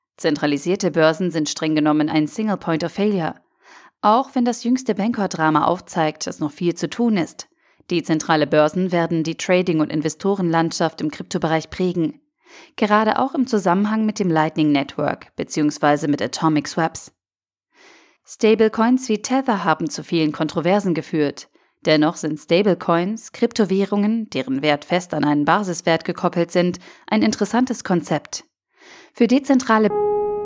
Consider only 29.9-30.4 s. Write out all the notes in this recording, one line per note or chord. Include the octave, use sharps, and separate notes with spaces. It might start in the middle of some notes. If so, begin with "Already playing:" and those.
Already playing: G#4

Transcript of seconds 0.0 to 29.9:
Zentralisierte Börsen sind streng genommen ein Single Point of Failure. Auch wenn das jüngste Bancor-Drama aufzeigt, dass noch viel zu tun ist. Dezentrale Börsen werden die Trading- und Investorenlandschaft im Kryptobereich prägen. Gerade auch im Zusammenhang mit dem Lightning Network bzw. mit Atomic Swaps. Stablecoins wie Tether haben zu vielen Kontroversen geführt. Dennoch sind Stablecoins, Kryptowährungen, deren Wert fest an einen Basiswert gekoppelt sind, ein interessantes Konzept. Für dezentrale